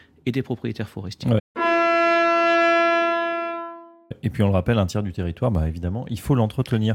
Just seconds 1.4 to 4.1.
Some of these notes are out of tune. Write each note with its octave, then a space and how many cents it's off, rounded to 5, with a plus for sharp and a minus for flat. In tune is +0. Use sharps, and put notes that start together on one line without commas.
E4 +40